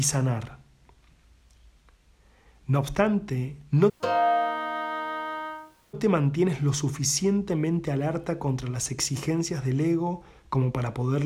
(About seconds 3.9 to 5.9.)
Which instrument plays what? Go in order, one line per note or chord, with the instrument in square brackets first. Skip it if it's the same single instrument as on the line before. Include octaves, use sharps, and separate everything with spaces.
[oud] A#3 C5 [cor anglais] D#4